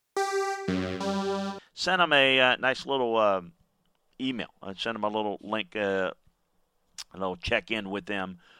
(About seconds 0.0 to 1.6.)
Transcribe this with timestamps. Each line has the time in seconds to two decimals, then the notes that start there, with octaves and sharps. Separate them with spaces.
0.16 G4
0.68 F#2
1.00 G3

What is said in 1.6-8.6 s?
Send them a uh, nice little. Uh, email. I send them a little link, uh, a little check in with them